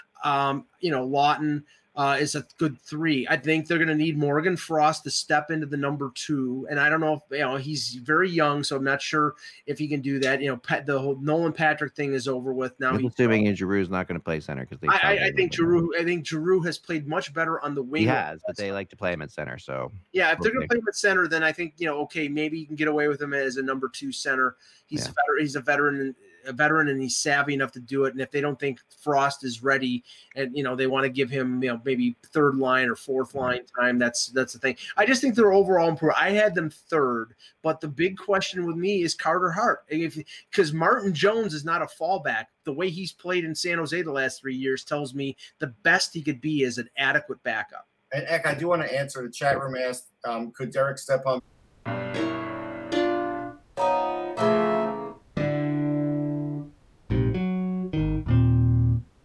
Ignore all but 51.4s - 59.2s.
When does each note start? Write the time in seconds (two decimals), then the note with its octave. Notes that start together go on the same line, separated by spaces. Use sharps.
51.86 B1 G2
52.14 E4 A#4 C#5
52.92 D4 F4 D5
53.77 F3 B3 D#4 C#5 A#5
54.37 C#3 E3 F3 A3 A#3 E5
55.37 D3 D4 E4 F#4
57.10 A#1 G#2 C3
57.34 F#3
57.93 G#1 D#3
58.26 D#2 A#2 C4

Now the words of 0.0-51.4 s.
Um, you know Laughton uh, is a good three. I think they're going to need Morgan Frost to step into the number two, and I don't know if you know he's very young, so I'm not sure if he can do that. You know, Pat, the whole Nolan Patrick thing is over with now. I'm assuming Giroux is not going to play center because I, I, I think Giroux. I think Giroux has played much better on the wing. He has, but they like to play him at center. So yeah, if they're going to play him at center, then I think you know, okay, maybe you can get away with him as a number two center. He's yeah. a veteran, he's a veteran a veteran and he's savvy enough to do it. And if they don't think Frost is ready, and you know they want to give him you know maybe third line or fourth line time, that's that's the thing. I just think they're overall improved. I had them third, but the big question with me is Carter Hart, if because Martin Jones is not a fallback. The way he's played in San Jose the last three years tells me the best he could be is an adequate backup. And Eck, I do want to answer the chat room asked, um, could Derek Stepan